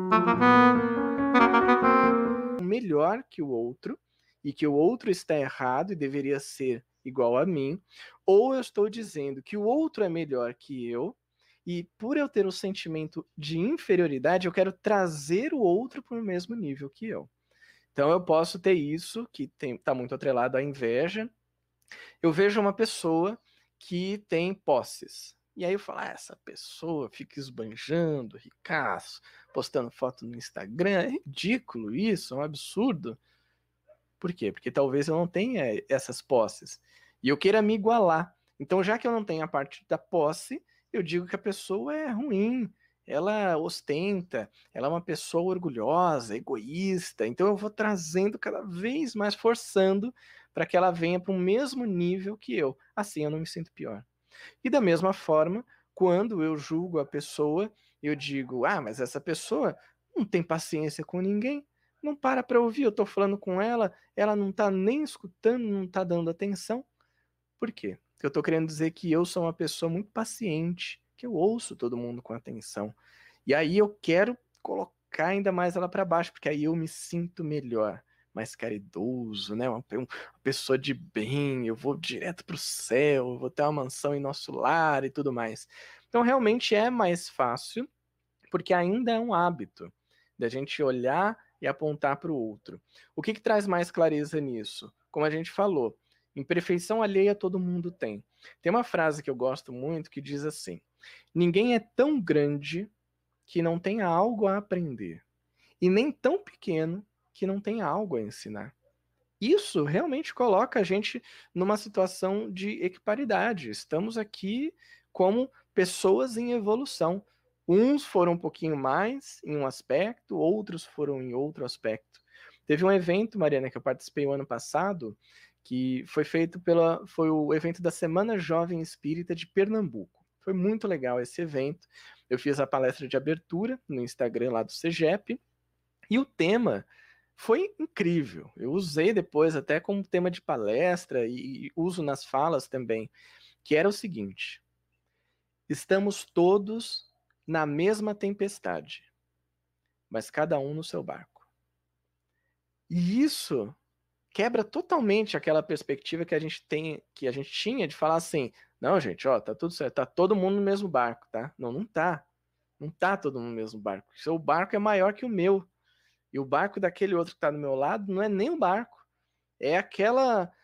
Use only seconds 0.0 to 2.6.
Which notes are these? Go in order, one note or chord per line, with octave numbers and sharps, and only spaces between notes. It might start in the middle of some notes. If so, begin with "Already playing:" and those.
Already playing: F#3
F3 A3
A#3
A#2
B3
A#3
A#3
C#4
C#4
B3
A#3 F#4
A#3
F#4
B3
A#3 C4
A#3
B3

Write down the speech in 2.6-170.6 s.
melhor que o outro e que o outro está errado e deveria ser igual a mim, ou eu estou dizendo que o outro é melhor que eu e por eu ter o sentimento de inferioridade, eu quero trazer o outro para o mesmo nível que eu. Então eu posso ter isso, que está muito atrelado à inveja. Eu vejo uma pessoa que tem posses. E aí eu falo, ah, essa pessoa fica esbanjando, ricaço, postando foto no Instagram, é ridículo isso, é um absurdo. Por quê? Porque talvez eu não tenha essas posses. E eu queira me igualar. Então, já que eu não tenho a parte da posse, eu digo que a pessoa é ruim, ela ostenta, ela é uma pessoa orgulhosa, egoísta. Então eu vou trazendo cada vez mais, forçando para que ela venha para o mesmo nível que eu. Assim eu não me sinto pior. E da mesma forma, quando eu julgo a pessoa, eu digo: ah, mas essa pessoa não tem paciência com ninguém, não para para ouvir, eu estou falando com ela, ela não está nem escutando, não está dando atenção. Por quê? Porque eu estou querendo dizer que eu sou uma pessoa muito paciente, que eu ouço todo mundo com atenção. E aí eu quero colocar ainda mais ela para baixo, porque aí eu me sinto melhor, mais caridoso, né? Uma, uma pessoa de bem, eu vou direto para o céu, vou ter uma mansão em nosso lar e tudo mais. Então realmente é mais fácil, porque ainda é um hábito da gente olhar e apontar para o outro. O que, que traz mais clareza nisso? Como a gente falou, imperfeição alheia todo mundo tem. Tem uma frase que eu gosto muito que diz assim: Ninguém é tão grande que não tenha algo a aprender, e nem tão pequeno que não tenha algo a ensinar. Isso realmente coloca a gente numa situação de equiparidade. Estamos aqui como pessoas em evolução. Uns foram um pouquinho mais em um aspecto, outros foram em outro aspecto. Teve um evento, Mariana, que eu participei o ano passado, que foi feito pela. Foi o evento da Semana Jovem Espírita de Pernambuco. Foi muito legal esse evento. Eu fiz a palestra de abertura no Instagram lá do CEGEP. E o tema foi incrível. Eu usei depois até como tema de palestra e, e uso nas falas também, que era o seguinte: estamos todos na mesma tempestade, mas cada um no seu barco. E isso quebra totalmente aquela perspectiva que a gente tem, que a gente tinha de falar assim, não, gente, ó, tá tudo certo, tá todo mundo no mesmo barco, tá? Não, não tá. Não tá todo mundo no mesmo barco. O seu barco é maior que o meu. E o barco daquele outro que tá do meu lado não é nem o barco. É aquela